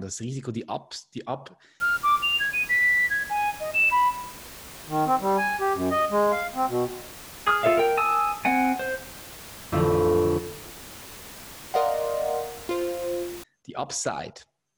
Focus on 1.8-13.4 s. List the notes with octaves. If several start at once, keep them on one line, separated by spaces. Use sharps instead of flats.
F6
D6
F7
G#6
D#7
B6
G#6
G#5
D#5
E7
B5
D#3
C4
G3
G#5
G4
F#2
D#5
G#3
F5
C4
B2
G#4 D#6 F6
F4 A4 C#5 E5 F5
A#4 G5
G#5 A5 D#6 E6
C4 F#5 G#5
C5
A1 F2 D3 E4 F4
A#4 D5 D#5 F5 F#5 C6
F4 C5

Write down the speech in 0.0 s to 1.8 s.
Das Risiko, die, Ups, die, Up,